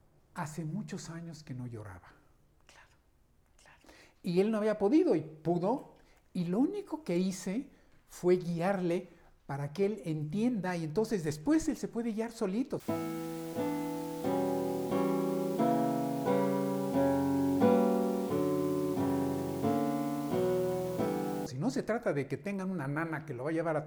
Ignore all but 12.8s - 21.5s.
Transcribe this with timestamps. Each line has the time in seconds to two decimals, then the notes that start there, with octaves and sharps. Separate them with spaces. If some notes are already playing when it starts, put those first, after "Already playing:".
12.88 E3 B3 E4
13.56 E3 B3 D4
14.24 E2 B2 G3 C#4
14.91 E3 G3 C#4 F#4 C#5
15.58 C#3 E3 A#3 E4
16.26 C#3 G3 C#4 G4 B4
16.93 F#2 C#3 F#3 C#4 G4
17.60 G3 A#3 C#4 F#4 B4
18.28 F#2 D3 F#3
18.96 F#2 C#3 E3 G3
19.63 D3 A#3 C#4
20.30 E2 B2 F#3 B3
20.98 E2 D3 G3 B3 E4